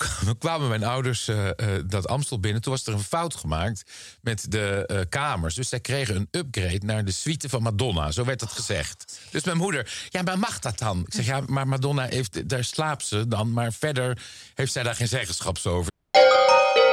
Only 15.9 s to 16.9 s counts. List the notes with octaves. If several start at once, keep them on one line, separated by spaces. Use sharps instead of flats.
C5 D5 G5
C#5 D#6
A#5
A#4 C5